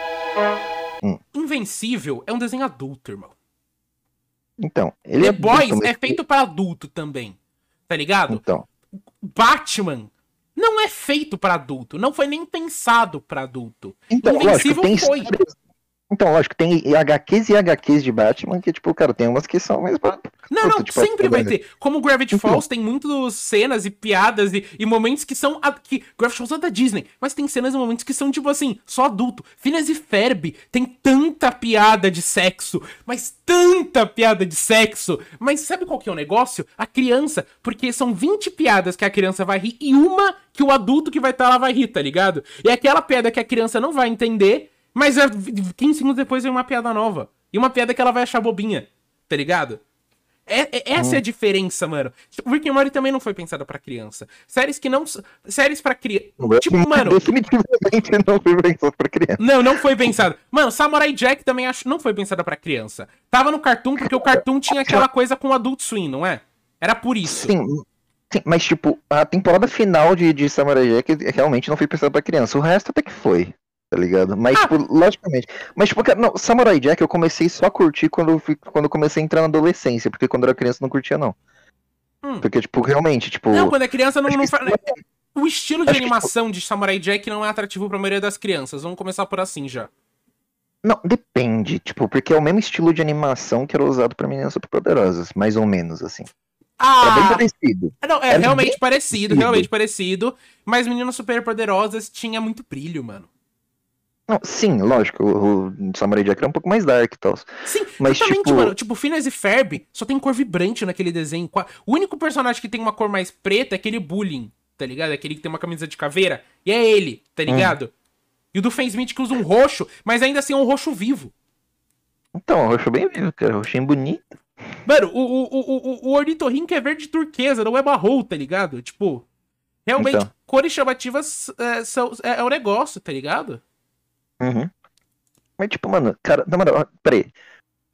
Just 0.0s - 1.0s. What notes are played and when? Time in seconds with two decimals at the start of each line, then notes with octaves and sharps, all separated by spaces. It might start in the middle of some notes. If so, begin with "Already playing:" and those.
Already playing: E4 B4 G#5
0.36 G#3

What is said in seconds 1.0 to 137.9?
Hum. Invencível é um desenho adulto, irmão. Então, ele The é Boys é feito para adulto também. Tá ligado? Então. Batman não é feito para adulto, não foi nem pensado para adulto. Então, Invencível lógico, foi. Histórias, então, lógico, tem HQs e HQs de Batman que, tipo, cara, tem umas que são mais. Não, não, tipo, sempre vai ter. Como Gravity. Falls tem muitas cenas e piadas e, e momentos que são. A, que Gravity Falls é da Disney, mas tem cenas e momentos que são, tipo assim, só adulto. Phineas e Ferb tem tanta piada de sexo, mas tanta piada de sexo. Mas sabe qual que é o negócio? A criança, porque são 20 piadas que a criança vai rir e uma que o adulto que vai estar tá lá vai rir, tá ligado? E aquela piada que a criança não vai entender mas 15 segundos depois vem uma piada nova. E uma piada que ela vai achar bobinha. Tá ligado? É, é, essa hum. é a diferença, mano. Tipo, Rick and Morty também não foi pensada para criança. Séries que não. Séries para criança. Tipo, mano. Definitivamente não foi pensada pra criança. Não, não foi pensada. Mano, Samurai Jack também acho não foi pensada para criança. Tava no Cartoon porque o Cartoon tinha aquela coisa com Adult Swim, não é? Era por isso. Sim. Sim, mas tipo, a temporada final de, de Samurai Jack realmente não foi pensada pra criança. O resto até que foi tá ligado? Mas, ah. tipo, logicamente. Mas, tipo, não, Samurai Jack eu comecei só a curtir quando, eu, quando eu comecei a entrar na adolescência, porque quando eu era criança eu não curtia, não. Hum. Porque, tipo, realmente, tipo. Não, quando é criança não, não faz. O estilo de animação que... de Samurai Jack não é atrativo pra maioria das crianças. Vamos começar por assim já. Não, depende, tipo, porque é o mesmo estilo de animação que era usado pra meninas superpoderosas, mais ou menos, assim. Ah! É bem parecido. Não, é era realmente parecido, parecido, realmente parecido. Mas Meninas Superpoderosas tinha muito brilho, mano. Não, sim, lógico, o, o Samurai Jack é um pouco mais dark e tal. Sim, mas exatamente, tipo... mano. Tipo, Phineas e Ferb só tem cor vibrante naquele desenho. O único personagem que tem uma cor mais preta é aquele Bullying, tá ligado? Aquele que tem uma camisa de caveira. E é ele, tá ligado? Hum. E o do Fan Smith que usa um roxo, mas ainda assim é um roxo vivo. Então, um roxo bem vivo, cara. Roxinho bonito. Mano, o, o, o, o ornitorrinco é verde turquesa, não é marrom, tá ligado? Tipo, realmente, então. cores chamativas é, são, é, é o negócio, tá ligado? Uhum. Mas tipo, mano, cara, na moral, peraí.